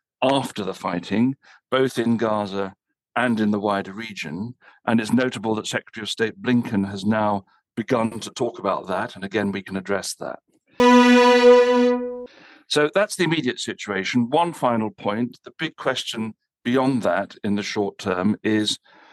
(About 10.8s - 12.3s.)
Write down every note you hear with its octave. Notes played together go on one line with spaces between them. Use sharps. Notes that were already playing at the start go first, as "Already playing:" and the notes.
Already playing: B3 B4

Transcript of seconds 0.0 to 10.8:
after the fighting, both in Gaza and in the wider region. And it's notable that Secretary of State Blinken has now begun to talk about that. And again, we can address that.